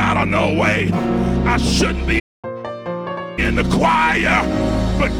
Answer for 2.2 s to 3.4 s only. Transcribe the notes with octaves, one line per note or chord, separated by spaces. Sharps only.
A#2 C5
D5
F3 C5
C#5
C#5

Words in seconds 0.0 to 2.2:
out of no way. I shouldn't be